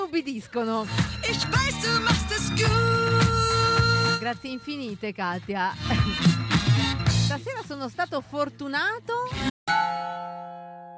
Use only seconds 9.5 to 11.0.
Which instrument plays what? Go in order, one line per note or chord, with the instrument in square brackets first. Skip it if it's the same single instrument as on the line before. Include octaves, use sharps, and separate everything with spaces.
[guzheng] F3 [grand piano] G#5 [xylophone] E6 F#6 C#7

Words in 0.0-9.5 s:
ubbidiscono. Grazie infinite, Katia. Stasera sono stato fortunato,